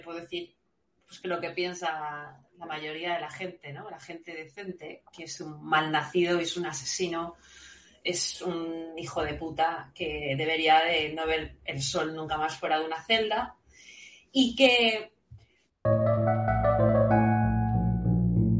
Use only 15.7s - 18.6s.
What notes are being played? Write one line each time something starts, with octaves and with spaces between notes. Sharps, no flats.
A2 C#5 D#5
D5 E5
A2
E5 F#5
A#1 E5 F#5
D5 E5
A2 C5 D5
E5
C#5 D#5
A2 F#5 G#5
A#1
A#1
A#1
A2